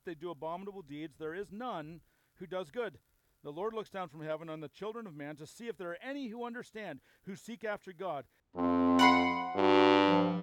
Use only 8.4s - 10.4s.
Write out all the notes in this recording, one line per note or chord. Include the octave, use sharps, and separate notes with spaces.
F2 C4
F#5 B5 C6
G2 F#4
F3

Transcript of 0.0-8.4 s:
They do abominable deeds. There is none who does good. The Lord looks down from heaven on the children of man to see if there are any who understand, who seek after God.